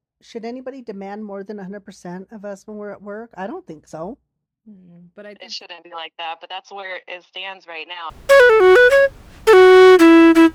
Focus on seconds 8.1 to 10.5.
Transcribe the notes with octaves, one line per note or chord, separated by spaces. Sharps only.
C#5
B4
A4
F#4
B4
C#5
A4
F#4
E4
E4